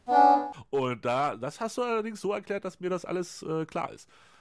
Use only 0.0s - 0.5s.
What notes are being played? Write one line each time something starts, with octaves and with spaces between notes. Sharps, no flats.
B3 C#4 D4